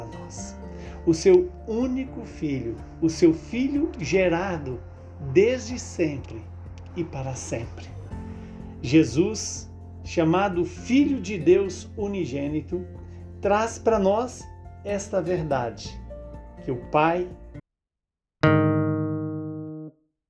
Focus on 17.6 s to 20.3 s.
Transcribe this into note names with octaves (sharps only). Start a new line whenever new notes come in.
G#2 D3 D#3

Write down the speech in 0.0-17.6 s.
a nós. O seu único filho, o seu filho gerado desde sempre e para sempre. Jesus, chamado Filho de Deus unigênito, traz para nós esta verdade que o Pai,